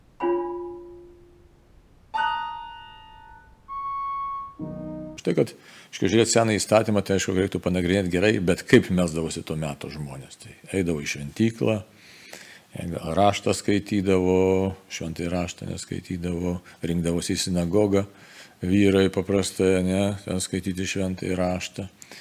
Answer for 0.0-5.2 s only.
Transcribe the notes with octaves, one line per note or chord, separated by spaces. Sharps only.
D4 F4 C#5 G#5 B5
A5 A#5 D#6 F#6
C#6
B1 D#3 D#4